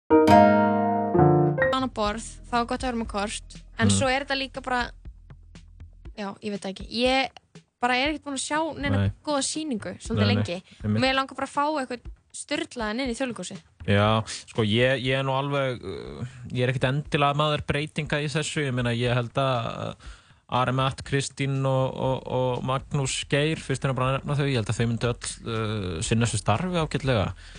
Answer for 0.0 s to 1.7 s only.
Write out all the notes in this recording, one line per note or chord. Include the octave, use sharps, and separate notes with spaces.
D#4 A#4
G#2 A#3 D#4 F5
D3 F3
C5 A#6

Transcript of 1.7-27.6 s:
á hana borð þá er gott að vera með kort. En Mhm. svo er þetta líka bara já, ég veit ekki. Ég bara er ekkert búin að sjá neina Nei. góða sýningu svolítið Nei, nei, lengi. einmitt. mér langar bara að fá eitthvað styrlaðan inn í þjóðleikúsi Já, sko ég, ég er nú alveg ég er ekkert endilega maður breytinga í þessu, ég meina ég held að uh, Arimat, Kristín og, og, og Magnús Geir, fyrst er bara að nefna þau ég held að þau myndi öll uh, sinna þessu starfi ágætlega.